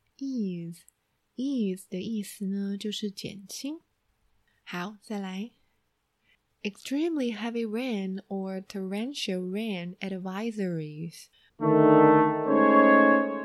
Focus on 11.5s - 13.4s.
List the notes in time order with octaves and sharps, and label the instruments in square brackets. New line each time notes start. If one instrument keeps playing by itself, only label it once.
[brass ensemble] D3 D#3 A3
G#3 A3 C#4 D#4 C5 C#5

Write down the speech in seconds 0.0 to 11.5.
ease，ease 的意思呢就是减轻。好，再来。Extremely heavy rain or torrential rain advisories